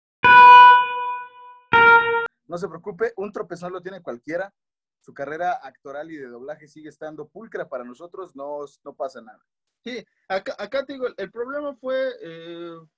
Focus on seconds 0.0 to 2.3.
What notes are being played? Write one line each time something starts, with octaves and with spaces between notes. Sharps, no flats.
B4
A#4